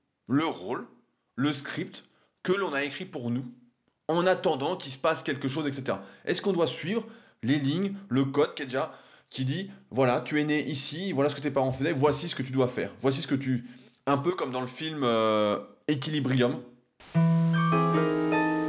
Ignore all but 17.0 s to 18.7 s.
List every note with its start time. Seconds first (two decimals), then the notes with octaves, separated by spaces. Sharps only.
17.14 E3
17.53 C#6 D6 G6
17.72 C4 E4 G#4
17.93 C4 D#4 E4 A#4
18.31 A4 D#5 A5